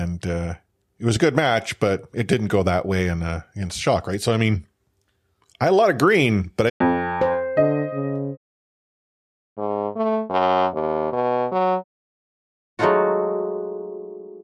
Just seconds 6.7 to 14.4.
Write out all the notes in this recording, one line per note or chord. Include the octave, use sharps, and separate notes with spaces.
F2
C5
D3 D#5
C#3
G#2
A3
F#2
D#2
B2
F#3
F#3 G#3 A3 D#4 F4 F#4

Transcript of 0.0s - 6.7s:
and, uh, it was a good match, but it didn't go that way in, uh, against Shock, right? So, I mean, I had a lot of green, but I